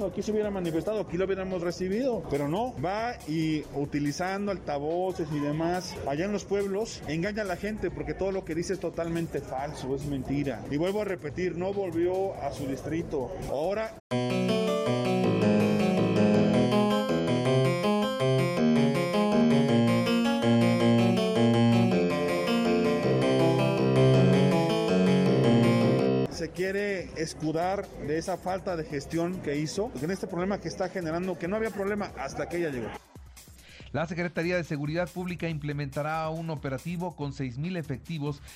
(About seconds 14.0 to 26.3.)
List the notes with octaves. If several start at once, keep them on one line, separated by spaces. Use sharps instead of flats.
B2
F#3
A3
D4
B2
F#3
A1
G#2
D#3
F#3
A1
G#2
E2
B2
G#3
C4
E2
B2
C3
F3
G#3
C4
C3
F3
D#2
C#3
F3
G#3
D#2
C#3
A#2
F3
A#3
C#4
A#2
F3
A#2
F#3
A3
A#2
A#2
F#3
F2
D3
F3
A#3
F2
D3
C2
C3
E3
G3
C2
C3
F#2
C#3
E3
A3
F#2
C#3
C2
A#2
F3
C2
C2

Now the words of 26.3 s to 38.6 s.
se quiere escudar de esa falta de gestión que hizo, en este problema que está generando, que no había problema hasta que ella llegó. La Secretaría de Seguridad Pública implementará un operativo con 6.000 efectivos